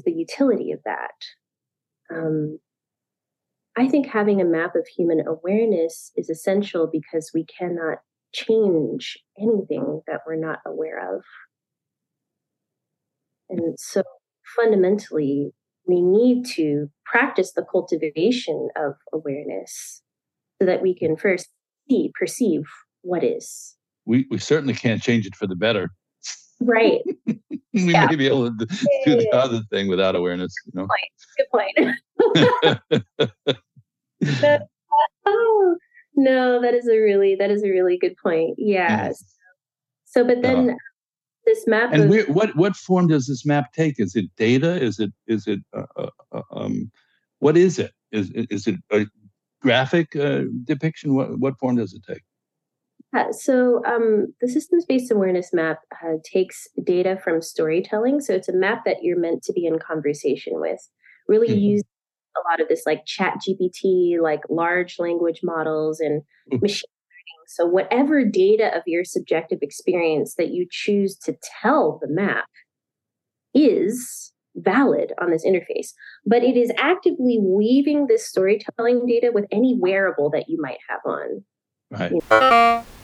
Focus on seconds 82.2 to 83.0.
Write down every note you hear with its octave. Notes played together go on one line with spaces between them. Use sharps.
A2
C4
A#3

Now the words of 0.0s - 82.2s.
the utility of that? Um, I think having a map of human awareness is essential because we cannot change anything that we're not aware of. And so fundamentally, we need to practice the cultivation of awareness so that we can first see, perceive what is. We, we certainly can't change it for the better. Right. we yeah. may be able to do the other thing without awareness. You know? Good point. Good point. oh no, that is a really that is a really good point. Yes. So, but then uh-huh. This map. And of, where, what what form does this map take? Is it data? Is it is it uh, uh, uh um, what is it? Is is it a graphic uh, depiction? What what form does it take? Uh, so um, the systems based awareness map uh, takes data from storytelling. So it's a map that you're meant to be in conversation with. Really mm-hmm. use a lot of this like ChatGPT, like large language models and mm-hmm. machine so, whatever data of your subjective experience that you choose to tell the map is valid on this interface, but it is actively weaving this storytelling data with any wearable that you might have on. Right. You